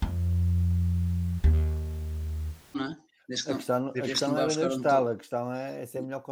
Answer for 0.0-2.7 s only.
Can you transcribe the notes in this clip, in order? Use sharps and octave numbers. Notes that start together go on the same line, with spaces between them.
F2
D#2